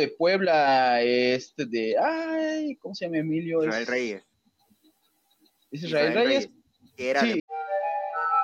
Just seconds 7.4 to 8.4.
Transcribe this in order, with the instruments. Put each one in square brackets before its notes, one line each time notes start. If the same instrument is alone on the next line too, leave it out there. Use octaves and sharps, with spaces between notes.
[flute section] A#4 G5
D5 G5
E5 G#5
G5
A#4 A#5 E6 F#6
G5 G#5 E6